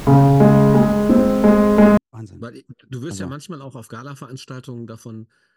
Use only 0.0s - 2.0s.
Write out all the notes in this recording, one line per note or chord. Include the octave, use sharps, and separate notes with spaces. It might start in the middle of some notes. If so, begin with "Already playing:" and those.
C#3
G#3
G#3
C4
G#3
G#3